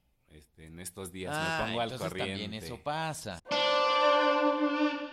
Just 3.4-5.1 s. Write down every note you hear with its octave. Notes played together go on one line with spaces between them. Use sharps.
D4 C5 D5